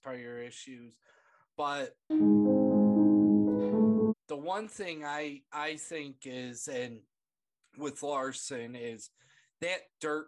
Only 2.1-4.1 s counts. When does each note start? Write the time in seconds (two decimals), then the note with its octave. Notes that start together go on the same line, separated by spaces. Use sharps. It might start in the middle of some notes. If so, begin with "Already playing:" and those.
Already playing: D#4
2.20 G#3
2.45 C4
2.71 G#3
2.96 D#4
3.22 G#3
3.47 B4
3.72 A3
3.98 A3